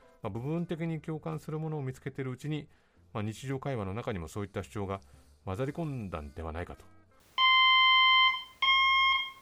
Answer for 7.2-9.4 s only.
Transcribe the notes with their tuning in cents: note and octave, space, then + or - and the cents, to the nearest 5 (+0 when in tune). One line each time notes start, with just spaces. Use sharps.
C6 -10
C6 +40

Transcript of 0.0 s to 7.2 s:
まあ、部分的に共感するものを見つけているうちに、まあ、日常会話の中にもそういった主張が混ざり込んだんではないかと。